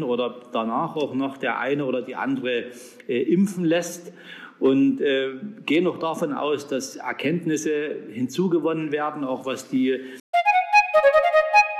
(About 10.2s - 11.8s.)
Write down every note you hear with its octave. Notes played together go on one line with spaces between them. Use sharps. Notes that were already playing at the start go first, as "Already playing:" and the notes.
F5
G#5
F#5
G#5
D#5
C#5
D#5
F5
D#5
G#5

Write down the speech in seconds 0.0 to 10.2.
oder danach auch noch der eine oder die andere äh, impfen lässt und äh, gehen noch davon aus, dass Erkenntnisse hinzugewonnen werden, auch was die